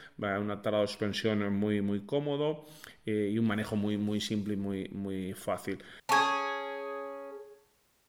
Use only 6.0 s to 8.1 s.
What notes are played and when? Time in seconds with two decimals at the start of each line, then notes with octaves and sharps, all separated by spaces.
6.09 C#4 G#4 A5 C#6 G#6